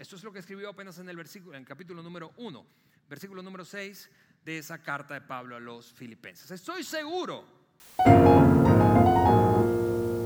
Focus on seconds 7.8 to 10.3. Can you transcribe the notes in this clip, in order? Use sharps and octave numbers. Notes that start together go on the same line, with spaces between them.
F#5
G#1 F#2 C#3 F3 A#3 F5
G#5
F1 D#2 C#3 F3 A#3
A#1 G#2 F3 A#3 A#5
G#5
F#1 F2 F3 F5
F#5
A#5
A#1 G#2 F#3 A#3 G#5
F3 A#3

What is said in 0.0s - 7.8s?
Esto es lo que escribió apenas en el versículo, en el capítulo número 1, versículo número 6 de esa carta de Pablo a los filipenses. Estoy seguro,